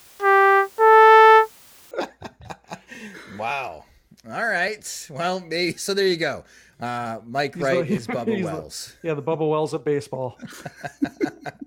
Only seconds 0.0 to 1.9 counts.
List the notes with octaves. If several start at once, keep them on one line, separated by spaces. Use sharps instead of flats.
G4
A4